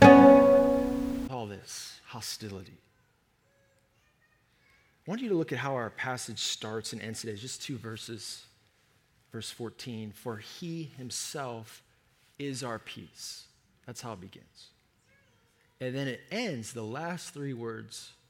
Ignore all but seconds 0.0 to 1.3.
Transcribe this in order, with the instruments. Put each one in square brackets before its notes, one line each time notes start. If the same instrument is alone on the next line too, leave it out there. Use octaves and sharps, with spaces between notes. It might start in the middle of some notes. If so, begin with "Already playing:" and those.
[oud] B3 C#4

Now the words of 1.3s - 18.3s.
all this hostility? I want you to look at how our passage starts and ends today, just two verses. Verse 14 For he himself is our peace. That's how it begins. And then it ends, the last three words,